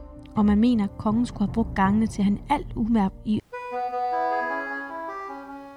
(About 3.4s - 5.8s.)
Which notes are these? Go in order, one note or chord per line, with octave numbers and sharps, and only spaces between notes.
B4
B3
B3
E4
G#4
C#4
C#4
E4
G4
C#4
C#4